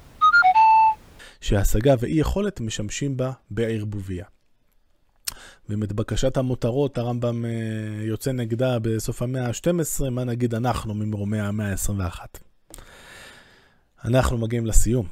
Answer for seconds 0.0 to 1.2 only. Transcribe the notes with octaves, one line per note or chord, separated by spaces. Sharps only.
D#6
F6
F#5
A5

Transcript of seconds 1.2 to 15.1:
שהשגה ואי יכולת משמשים בה בערבוביה. באמת בקשת המותרות, הרמב"ם אה, יוצא נגדה בסוף המאה ה-12, מה נגיד אנחנו ממרומי המאה ה-21. אנחנו מגיעים לסיום.